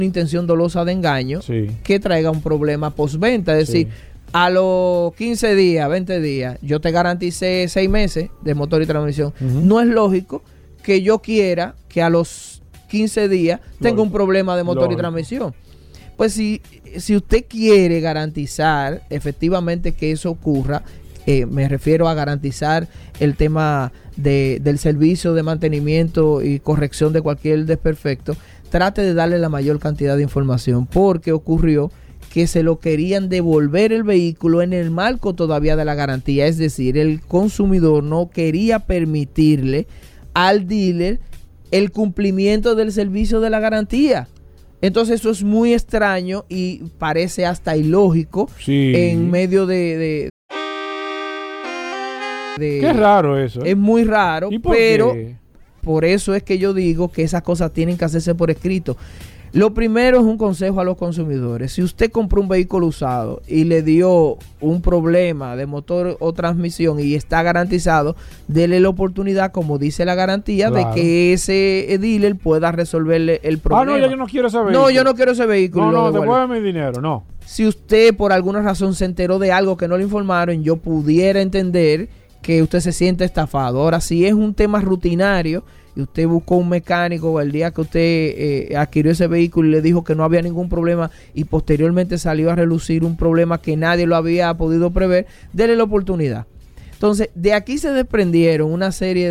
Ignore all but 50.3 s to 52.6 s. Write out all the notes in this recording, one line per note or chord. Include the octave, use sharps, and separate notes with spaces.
D#4 G4
C4 F4
G4
G#4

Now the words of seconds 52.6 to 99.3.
de- Qué raro eso. ¿eh? Es muy raro, ¿Y por pero qué? por eso es que yo digo que esas cosas tienen que hacerse por escrito. Lo primero es un consejo a los consumidores. Si usted compró un vehículo usado y le dio un problema de motor o transmisión y está garantizado, dele la oportunidad, como dice la garantía, Claro. de que ese dealer pueda resolverle el Ah, problema. no, ya yo no quiero ese vehículo. No, yo no quiero ese vehículo. No, no, devuélveme mi dinero, no. Si usted por alguna razón se enteró de algo que no le informaron, yo pudiera entender que usted se siente estafado. Ahora, si es un tema rutinario y usted buscó un mecánico el día que usted eh, adquirió ese vehículo y le dijo que no había ningún problema y posteriormente salió a relucir un problema que nadie lo había podido prever, dele la oportunidad. Entonces, de aquí se desprendieron una serie